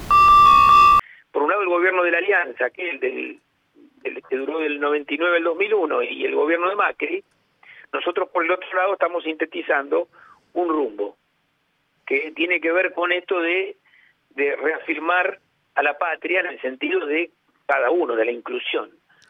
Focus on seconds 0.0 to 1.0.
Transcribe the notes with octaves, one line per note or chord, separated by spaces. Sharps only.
D6
D6
C#6
D6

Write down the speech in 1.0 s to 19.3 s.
por un lado el gobierno de la Alianza, que el del, que duró del 99 al 2001 y el gobierno de Macri, nosotros por el otro lado estamos sintetizando un rumbo que tiene que ver con esto de, de reafirmar a la patria en el sentido de cada uno, de la inclusión.